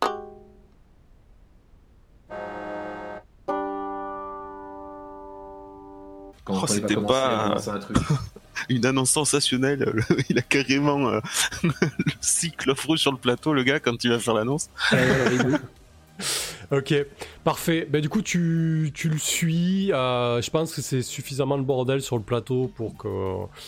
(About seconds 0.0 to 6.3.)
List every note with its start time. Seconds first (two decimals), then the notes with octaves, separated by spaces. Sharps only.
0.02 G#3 F#4 G4
2.30 G#2 F3 F#3 D#4
3.48 G3 D4